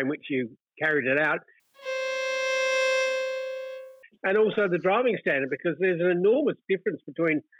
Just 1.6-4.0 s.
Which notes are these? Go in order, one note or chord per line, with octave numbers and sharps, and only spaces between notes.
C5 C#5